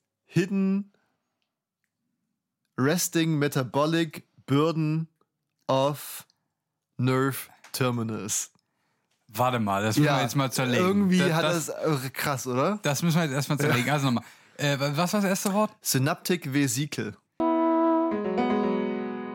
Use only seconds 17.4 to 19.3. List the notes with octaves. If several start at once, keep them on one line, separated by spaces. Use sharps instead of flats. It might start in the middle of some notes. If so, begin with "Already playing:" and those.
Already playing: B3 E4
G#3
F#3
B3
G#3
F#3